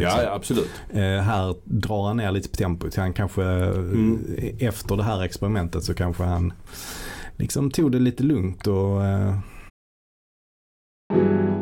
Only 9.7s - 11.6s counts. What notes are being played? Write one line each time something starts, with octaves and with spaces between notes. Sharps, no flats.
G2 E3 F#3 G3 B3 G#4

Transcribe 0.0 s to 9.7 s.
Liksom. Ja, absolut. Eh, här drar han ner lite på tempot. Han kanske eh, Mm. efter det här experimentet så kanske han liksom tog det lite lugnt och eh,